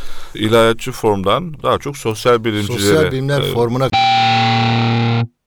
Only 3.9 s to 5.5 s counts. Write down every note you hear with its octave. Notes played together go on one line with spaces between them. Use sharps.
A#2 G5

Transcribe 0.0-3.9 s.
ilahiyatçı formdan daha çok sosyal bilimcilere Sosyal bilimler e, formuna